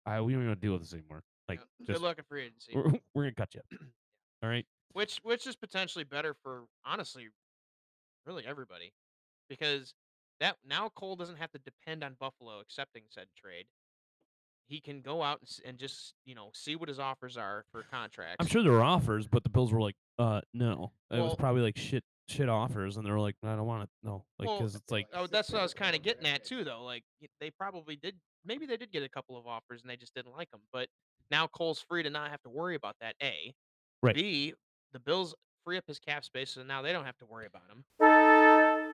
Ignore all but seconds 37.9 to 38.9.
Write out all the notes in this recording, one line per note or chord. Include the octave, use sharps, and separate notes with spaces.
D#4 A4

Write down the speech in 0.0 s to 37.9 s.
I we don't even deal with this anymore. Like, yeah, good just luck at free agency. we're, we're gonna cut you. all right. which which is potentially better for honestly really everybody because that now Cole doesn't have to depend on Buffalo accepting said trade. He can go out and, and just you know see what his offers are for contracts. I'm sure there were offers, but the Bills were like, uh, no. It was probably like shit shit offers, and they were like, I don't want it. No, like Well, because it's like Oh, that's what I was kind of getting at too, though. Like they probably did. Maybe they did get a couple of offers and they just didn't like them. But now Cole's free to not have to worry about that. A, Right. B, the Bills free up his cap space, so now they don't have to worry about him.